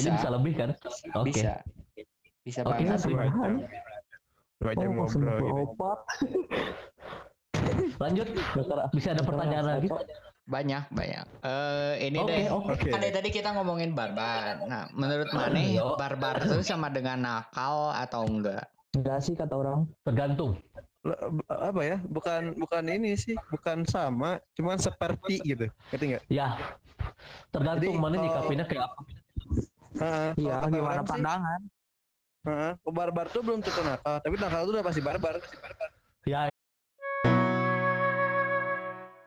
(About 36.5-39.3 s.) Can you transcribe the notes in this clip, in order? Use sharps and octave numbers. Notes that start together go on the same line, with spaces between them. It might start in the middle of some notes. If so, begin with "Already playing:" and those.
C#5
B2 F#3 E4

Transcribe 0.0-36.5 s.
Ini bisa lebih kan? Oke. bisa, bisa Oke, banget. jam Oh, ngobrol gitu. Lanjut. Dokter, bisa ada pertanyaan lagi? Banyak, banyak. Eh ini Oke, deh. oke. Oke. Kan dari tadi kita ngomongin barbar. Nah, menurut Maneh Yo. barbar itu sama dengan nakal atau enggak? Enggak sih kata orang. Tergantung. apa ya? Bukan bukan ini sih, bukan sama, cuman seperti gitu. Ngerti nggak? Ya, tergantung Jadi, mana kalau- nyikapinnya kayak apa. Heeh, Iya, gimana pandangan? heeh, barbar tuh belum tentu nakal, tapi nakal tuh udah pasti barbar. Ya